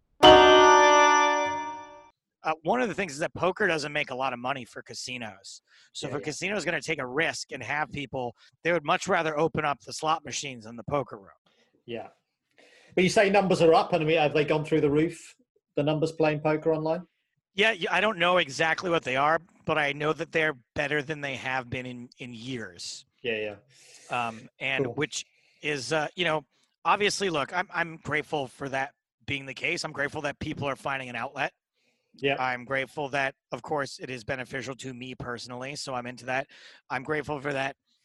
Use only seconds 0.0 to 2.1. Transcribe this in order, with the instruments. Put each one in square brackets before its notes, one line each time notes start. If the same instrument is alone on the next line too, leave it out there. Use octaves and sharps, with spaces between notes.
[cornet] D4 [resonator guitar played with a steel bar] D#4 [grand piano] F#4 F#7 [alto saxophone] D5